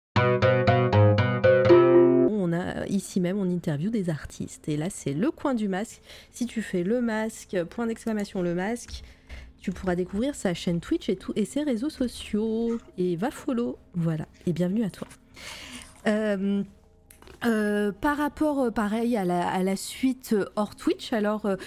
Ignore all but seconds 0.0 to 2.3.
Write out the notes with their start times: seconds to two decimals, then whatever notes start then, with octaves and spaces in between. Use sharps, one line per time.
0.16 B2 B5
0.42 B2 C5
0.67 B2 F5
0.93 G#2 G#5
1.18 B2 B5
1.44 B2 C5
1.65 B2
1.69 C3 F4
1.94 F4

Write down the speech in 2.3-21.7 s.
On a ici même on interview des artistes. Et là, c'est le coin du masque. Si tu fais le masque, point d'exclamation le masque, tu pourras découvrir sa chaîne Twitch et, tout, et ses réseaux sociaux. Et va follow. Voilà. Et bienvenue à toi. Euh, par rapport, euh, pareil, à la, suite euh, hors Twitch, alors